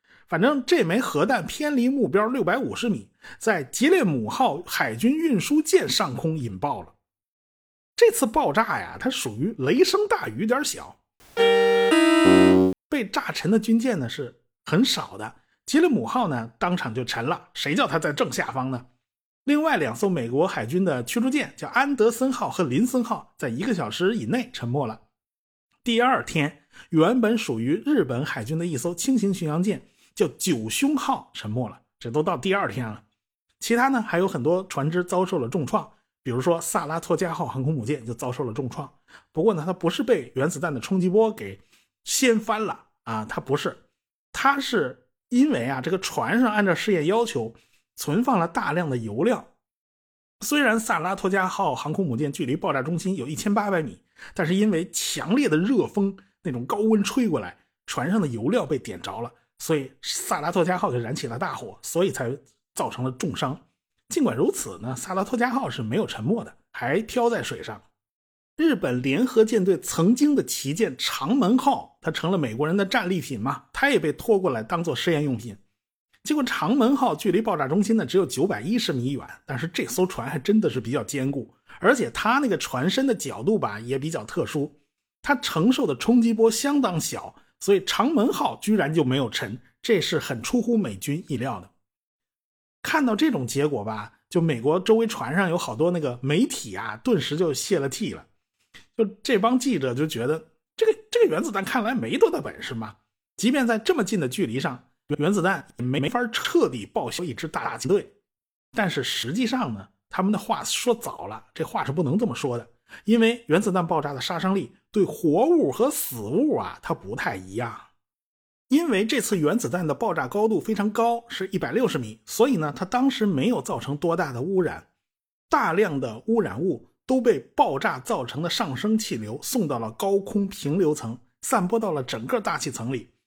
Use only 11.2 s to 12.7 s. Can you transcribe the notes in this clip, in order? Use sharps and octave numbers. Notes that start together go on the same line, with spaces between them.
G3 A#4
D#4 E4
F#2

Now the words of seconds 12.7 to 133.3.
被炸沉的军舰呢是很少的。吉列姆号呢当场就沉了，谁叫它在正下方呢？另外两艘美国海军的驱逐舰叫安德森号和林森号，在一个小时以内沉没了。第二天，原本属于日本海军的一艘轻型巡洋舰。叫九凶号沉没了，这都到第二天了。其他呢还有很多船只遭受了重创，比如说萨拉托加号航空母舰就遭受了重创。不过呢，它不是被原子弹的冲击波给掀翻了啊，它不是，它是因为啊这个船上按照试验要求存放了大量的油料。虽然萨拉托加号航空母舰距离爆炸中心有一千八百米，但是因为强烈的热风那种高温吹过来，船上的油料被点着了。所以萨拉托加号就燃起了大火，所以才造成了重伤。尽管如此呢，萨拉托加号是没有沉没的，还漂在水上。日本联合舰队曾经的旗舰长门号，它成了美国人的战利品嘛，它也被拖过来当做试验用品。结果长门号距离爆炸中心呢只有九百一十米远，但是这艘船还真的是比较坚固，而且它那个船身的角度吧也比较特殊，它承受的冲击波相当小。所以长门号居然就没有沉，这是很出乎美军意料的。看到这种结果吧，就美国周围船上有好多那个媒体啊，顿时就泄了气了。就这帮记者就觉得，这个这个原子弹看来没多大本事嘛。即便在这么近的距离上，原子弹也没没法彻底报销一支大舰队。但是实际上呢，他们的话说早了，这话是不能这么说的。因为原子弹爆炸的杀伤力对活物和死物啊，它不太一样。因为这次原子弹的爆炸高度非常高，是一百六十米，所以呢，它当时没有造成多大的污染。大量的污染物都被爆炸造成的上升气流送到了高空平流层，散播到了整个大气层里，